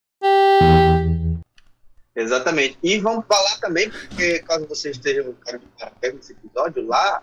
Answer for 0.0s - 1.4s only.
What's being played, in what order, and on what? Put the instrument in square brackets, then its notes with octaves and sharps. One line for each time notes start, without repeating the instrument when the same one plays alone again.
[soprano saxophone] G4
[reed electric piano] E2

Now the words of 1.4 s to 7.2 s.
Exatamente. E vamos falar também, porque caso você esteja no cara de paraquedas nesse episódio, lá